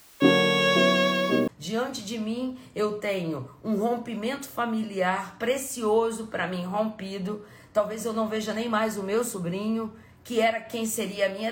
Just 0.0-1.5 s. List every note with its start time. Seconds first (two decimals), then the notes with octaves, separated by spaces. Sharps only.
0.22 D3 F#3 A#3 D4 C#5
0.75 F#3 B3 E4
1.29 B2 G3 A#3 D#4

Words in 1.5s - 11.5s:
Diante de mim eu tenho um rompimento familiar precioso para mim rompido. Talvez eu não veja nem mais o meu sobrinho, que era quem seria a minha